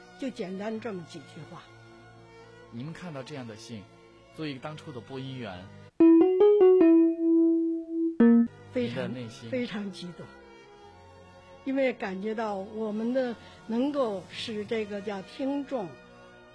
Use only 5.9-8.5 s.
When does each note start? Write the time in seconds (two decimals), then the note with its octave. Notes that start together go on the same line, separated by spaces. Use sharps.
6.00 E4
6.21 F#4
6.40 G#4
6.61 F#4
6.81 E4
8.20 A#3